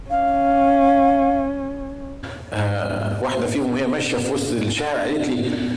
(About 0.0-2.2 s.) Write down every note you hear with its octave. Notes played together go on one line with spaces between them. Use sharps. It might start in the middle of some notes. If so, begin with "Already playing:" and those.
C#4 F5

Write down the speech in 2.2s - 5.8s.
آه واحدة فيهم وهي ماشية في وسط الشارع قالت لي